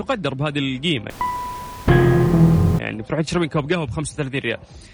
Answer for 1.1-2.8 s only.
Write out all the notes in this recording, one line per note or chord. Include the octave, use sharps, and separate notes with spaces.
B5
E1 C3 D#3 F3 F4 G#6
E3
F#2